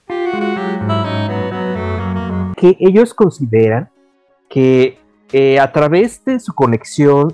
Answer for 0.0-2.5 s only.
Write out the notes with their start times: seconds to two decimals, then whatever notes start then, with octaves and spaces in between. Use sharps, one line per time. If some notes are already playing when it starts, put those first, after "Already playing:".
0.10 F4 G4
0.26 F#4
0.33 G#3
0.41 F#4
0.56 F#3 G4
0.81 G#2
0.89 E4
1.04 C#4 D#4
1.28 F#3 B3
1.51 F#3 B3
1.75 F#2 A3
1.98 F#3 A#3
2.14 A#3
2.22 F#2
2.30 G#3